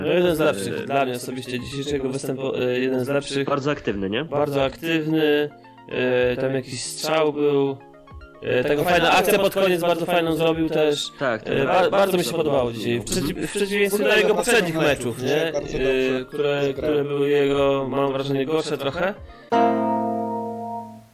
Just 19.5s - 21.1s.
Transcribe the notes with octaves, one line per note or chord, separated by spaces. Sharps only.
A2 C4 E4 A#4 F5 A#5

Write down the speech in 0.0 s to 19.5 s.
No jeden z lepszych, dla mnie osobiście dzisiejszego występu, jeden z lepszych, Bardzo aktywny, nie? bardzo aktywny, tam jakiś strzał był, Taką fajną akcję pod koniec, bardzo fajną zrobił też. Tak, E, tak. Ba bardzo mi się podobało dzisiaj. W, przeciw, w przeciwieństwie do jego poprzednich meczów, nie? Które, które były jego, mam wrażenie, gorsze trochę.